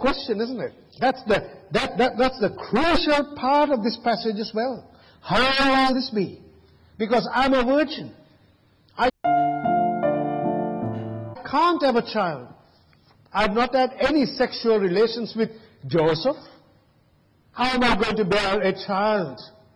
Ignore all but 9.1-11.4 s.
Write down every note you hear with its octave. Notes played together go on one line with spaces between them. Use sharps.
D3 F5
F3 A3 F5
D3 D5
F3 A3
A2